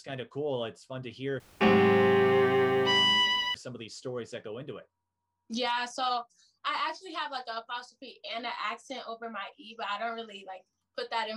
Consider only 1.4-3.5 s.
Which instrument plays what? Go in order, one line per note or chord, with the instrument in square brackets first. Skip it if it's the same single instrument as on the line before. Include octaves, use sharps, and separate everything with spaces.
[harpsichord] G#2 F#3 G#3 [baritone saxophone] C3
[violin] B5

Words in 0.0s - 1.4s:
kind of cool. It's fun to hear